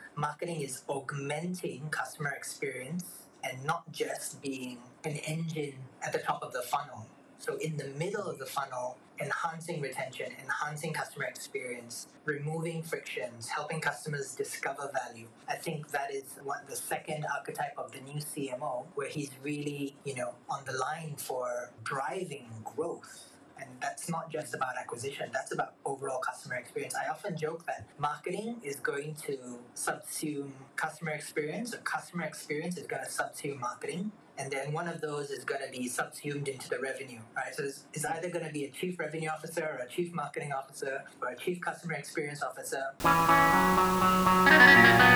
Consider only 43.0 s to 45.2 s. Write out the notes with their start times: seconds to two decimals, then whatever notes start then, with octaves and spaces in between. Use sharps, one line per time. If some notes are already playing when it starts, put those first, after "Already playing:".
43.04 E3 C#4
43.29 E3 C#4
43.53 F#3
43.77 F#3
44.01 F#3
44.26 F#3
44.46 C#4
44.50 F#3 D#4
44.60 B3
44.67 C#4
44.76 A#2
44.84 A#3
44.99 F#3 B3